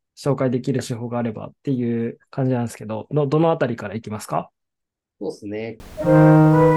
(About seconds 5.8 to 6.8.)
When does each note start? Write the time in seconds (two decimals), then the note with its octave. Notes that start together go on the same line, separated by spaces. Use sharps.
5.98 D#5
6.03 D#3 C5
6.43 C5
6.50 B4